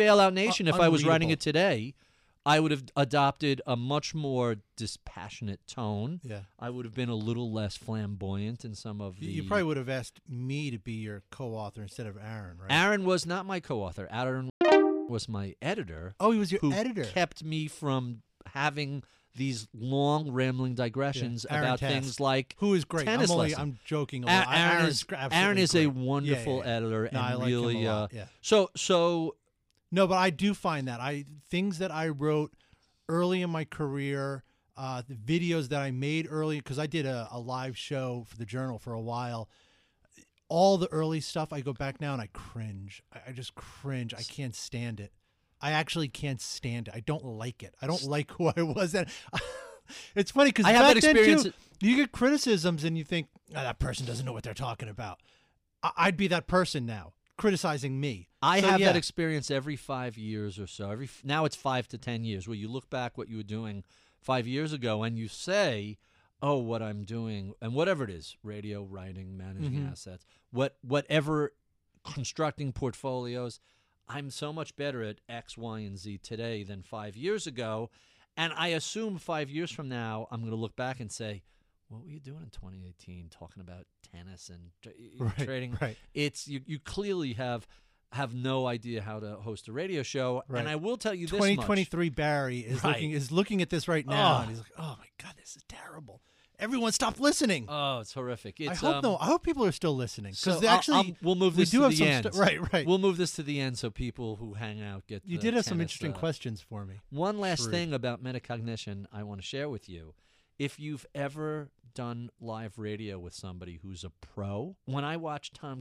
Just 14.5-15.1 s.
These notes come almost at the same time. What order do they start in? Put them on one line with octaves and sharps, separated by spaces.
F4 D#5 D#4 G4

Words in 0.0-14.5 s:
Bailout Nation. u- if I was writing it today, I would have adopted a much more dispassionate tone. Yeah. I would have been a little less flamboyant in some of the. You, probably would have asked me to be your co-author instead of Aaron, right? Aaron was not my co-author. Aaron